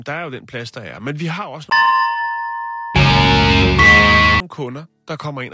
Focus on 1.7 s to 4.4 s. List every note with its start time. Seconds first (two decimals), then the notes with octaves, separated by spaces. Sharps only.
1.71 A#5 C6 A6
2.96 F#1 C#2 A2 F#3 C#4 G#5 D7
3.79 D#2 G#2 C#6 B6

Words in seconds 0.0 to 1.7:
der er jo den plads, der er. Men vi har også